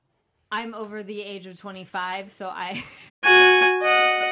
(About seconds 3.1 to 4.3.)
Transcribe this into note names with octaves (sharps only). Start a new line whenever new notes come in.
F#4 G#5
D#5 F#5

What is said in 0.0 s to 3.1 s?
I'm over the age of 25, so I